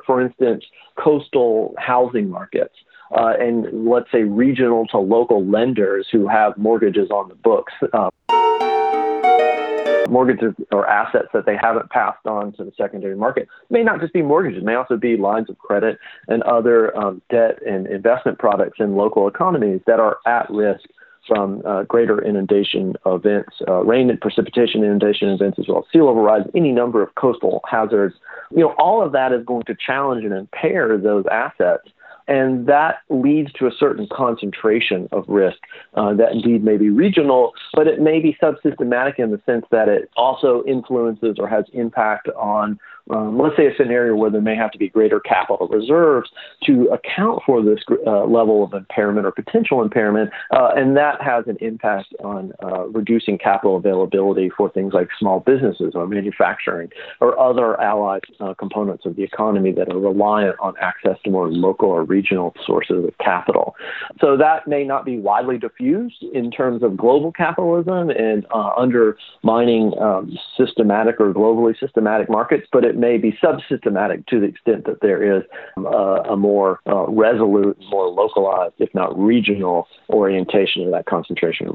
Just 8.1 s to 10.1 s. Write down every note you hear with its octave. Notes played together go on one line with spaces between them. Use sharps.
F#4 A4 A#5
F#4 A4 G5
D#4 A4
F#4 A#4 F#5
D#5
D#4 A4
D#5
D#4 G4 A#4 D5